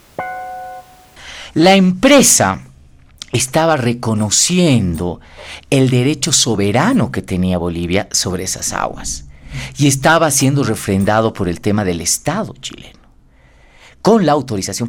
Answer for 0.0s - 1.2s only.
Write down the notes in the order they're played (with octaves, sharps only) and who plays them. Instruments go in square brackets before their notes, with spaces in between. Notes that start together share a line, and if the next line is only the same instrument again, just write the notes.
[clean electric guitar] C5 F#5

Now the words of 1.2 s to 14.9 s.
la empresa estaba reconociendo el derecho soberano que tenía Bolivia sobre esas aguas y estaba siendo refrendado por el tema del Estado chileno, con la autorización.